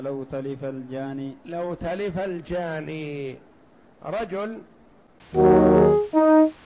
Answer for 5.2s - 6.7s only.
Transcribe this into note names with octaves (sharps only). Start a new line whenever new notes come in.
D#2 D#3 F#3 F#4
G#4
D#4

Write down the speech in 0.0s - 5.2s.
لو تلف الجاني. لو تلف الجاني. رجل